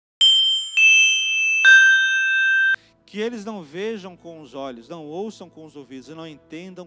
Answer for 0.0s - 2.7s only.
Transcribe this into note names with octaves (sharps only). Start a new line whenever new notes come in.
G7
E7
G6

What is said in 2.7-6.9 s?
que eles não vejam com os olhos, não ouçam com os ouvidos e não entendam